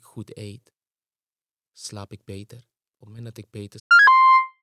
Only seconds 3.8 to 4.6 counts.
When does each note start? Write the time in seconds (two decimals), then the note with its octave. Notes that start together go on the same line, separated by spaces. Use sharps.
3.91 F6
3.99 G#6
4.07 C6